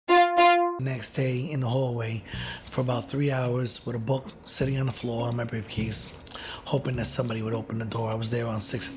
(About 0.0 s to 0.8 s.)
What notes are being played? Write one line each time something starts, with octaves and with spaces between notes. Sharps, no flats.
F4
F4